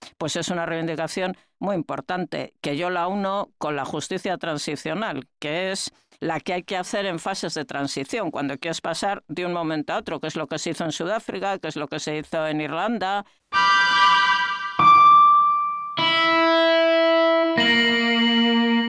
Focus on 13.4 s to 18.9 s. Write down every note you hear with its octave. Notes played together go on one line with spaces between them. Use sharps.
B5 D6 F6 G6
D6
E4
A#3 A#6 F#7